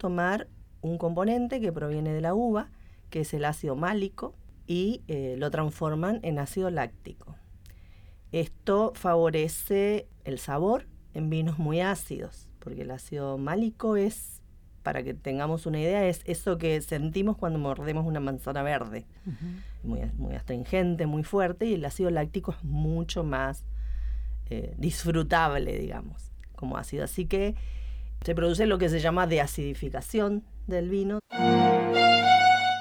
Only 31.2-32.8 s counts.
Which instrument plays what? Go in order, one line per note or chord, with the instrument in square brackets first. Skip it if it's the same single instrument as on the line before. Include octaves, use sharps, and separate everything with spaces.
[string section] G#2 F3 A#3 F#5
F5
F#5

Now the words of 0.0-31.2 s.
tomar un componente que proviene de la uva, que es el ácido málico, y eh, lo transforman en ácido láctico. Esto favorece el sabor en vinos muy ácidos, porque el ácido málico es, para que tengamos una idea, es eso que sentimos cuando mordemos una manzana verde. muy, muy, astringente, muy fuerte, y el ácido láctico es mucho más eh, disfrutable, digamos, como ácido. Así que se produce lo que se llama deacidificación del vino,